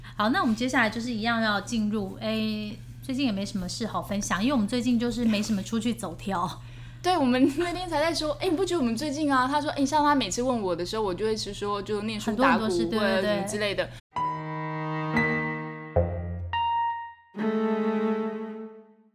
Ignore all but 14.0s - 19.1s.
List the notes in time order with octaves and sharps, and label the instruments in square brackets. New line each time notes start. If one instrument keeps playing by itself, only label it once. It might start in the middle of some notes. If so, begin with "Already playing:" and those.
[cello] D#3 [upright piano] B5
[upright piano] A#3 B6
[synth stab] F2
[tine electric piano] A#5
[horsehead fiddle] G#3 A3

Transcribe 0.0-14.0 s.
好，那我们接下来就是一样要进入哎。最近也没什么事好分享，因为我们最近就是没什么出去走跳。对，我们那天才在说，哎，你不觉得我们最近啊？他说，哎，像他每次问我的时候，我就会是说，就念书打鼓对或者对对什么之类的。